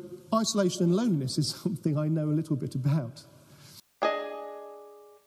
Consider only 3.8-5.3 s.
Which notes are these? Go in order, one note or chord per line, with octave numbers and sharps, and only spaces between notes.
D4 G#4 D#5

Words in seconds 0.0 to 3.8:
isolation and loneliness is something I know a little bit about.